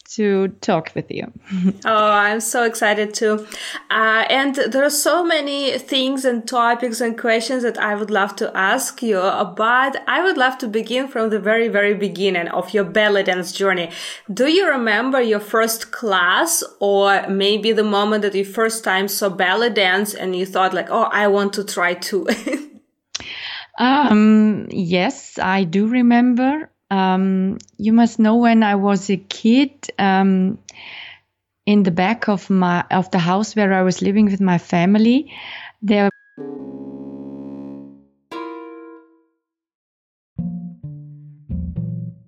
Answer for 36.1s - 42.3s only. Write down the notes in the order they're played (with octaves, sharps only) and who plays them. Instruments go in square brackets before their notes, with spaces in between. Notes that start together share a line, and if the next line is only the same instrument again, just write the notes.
[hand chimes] G#6
[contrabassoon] D3 [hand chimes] C4 G#4
[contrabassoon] C#2
[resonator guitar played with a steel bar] E4 F4 A#4
[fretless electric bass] F3 F#3 A#3
D3
A#1 D#2 F3 G3
A#2 E3 F#3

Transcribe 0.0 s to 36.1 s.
to talk with you. oh, I'm so excited too. Uh, and there are so many things and topics and questions that I would love to ask you, but I would love to begin from the very, very beginning of your belly dance journey. Do you remember your first class or maybe the moment that you first time saw belly dance and you thought like, oh, I want to try too? Um, yes, I do remember. Um, you must know when I was a kid, um, in the back of my of the house where I was living with my family, there